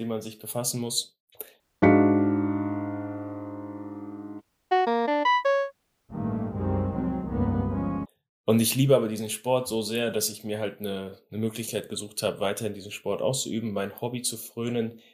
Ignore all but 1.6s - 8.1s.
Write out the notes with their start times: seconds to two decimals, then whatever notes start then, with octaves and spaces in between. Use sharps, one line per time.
1.82 G#2 D4 F#4 F5 B6 C#7
4.71 F#4
4.86 A#3
5.07 D4
5.25 B5
5.45 C#5
6.11 A1 G2 D#3 A3 A#3
6.56 C2 F#2 D#3 G3 G#3 C4
6.94 F1 C2 F#3 C4
7.26 F1 C#2 G2 D#3 A#3 B3
7.70 G1 F3 G#3 C#4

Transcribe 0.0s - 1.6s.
denen man sich befassen muss.